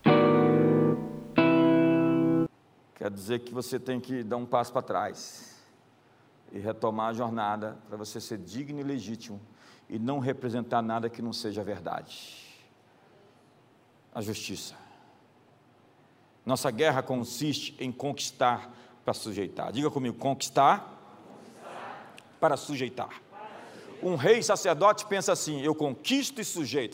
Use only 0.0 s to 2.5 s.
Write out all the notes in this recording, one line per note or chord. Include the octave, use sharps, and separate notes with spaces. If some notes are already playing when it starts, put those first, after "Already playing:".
A2 D#3 B3 F#4 A#4 D5
C3 E3 E4